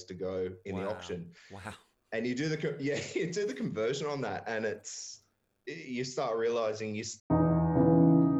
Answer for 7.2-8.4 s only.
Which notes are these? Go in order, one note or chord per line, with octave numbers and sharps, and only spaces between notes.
E2 D#4
C#3 E3 B3